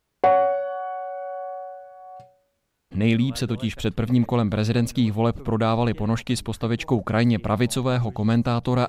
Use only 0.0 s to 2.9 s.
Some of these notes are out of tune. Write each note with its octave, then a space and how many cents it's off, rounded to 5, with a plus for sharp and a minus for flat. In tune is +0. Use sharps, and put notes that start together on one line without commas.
C#5 +20 F#5 +0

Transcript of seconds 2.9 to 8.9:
Nejlíp se totiž před prvním kolem prezidentských voleb prodávaly ponožky s postavičkou krajně pravicového komentátora